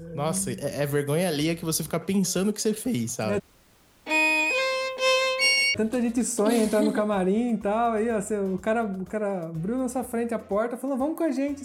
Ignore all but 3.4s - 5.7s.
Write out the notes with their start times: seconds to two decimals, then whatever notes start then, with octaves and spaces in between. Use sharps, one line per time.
4.07 D#4 D#7
4.53 C5
4.99 C5
5.39 C#7 F7